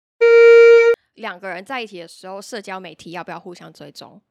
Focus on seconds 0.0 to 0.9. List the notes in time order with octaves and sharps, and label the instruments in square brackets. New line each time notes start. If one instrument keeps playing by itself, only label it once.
[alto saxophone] A#4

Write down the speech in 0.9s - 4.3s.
两个人在一起的时候，社交媒体要不要互相追踪？